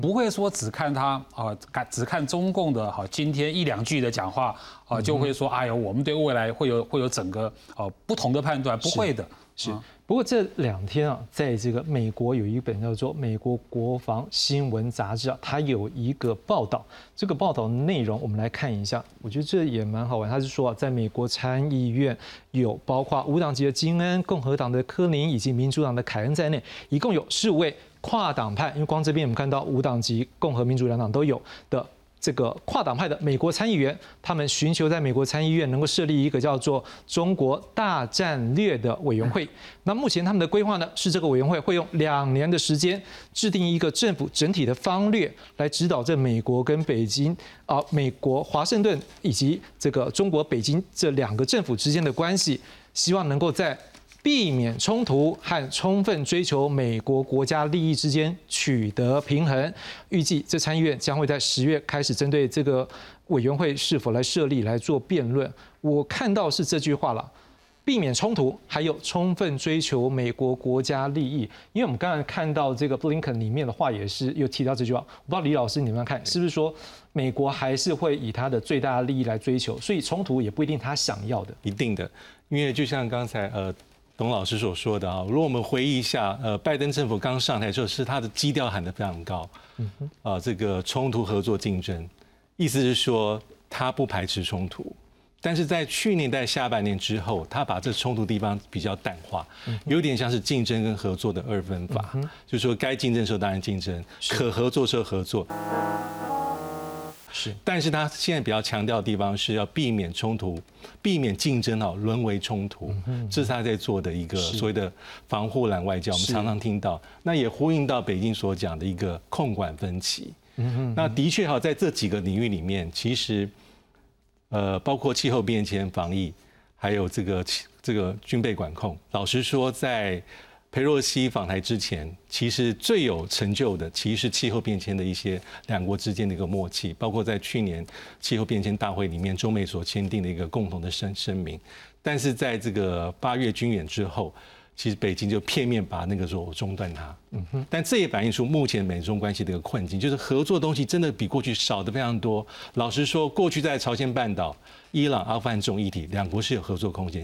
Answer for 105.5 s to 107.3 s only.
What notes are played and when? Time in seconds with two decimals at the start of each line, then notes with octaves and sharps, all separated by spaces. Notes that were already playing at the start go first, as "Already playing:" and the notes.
Already playing: G#2 E3
105.71 A#3
105.99 B3
106.21 B3
106.28 E2 D#3 C#4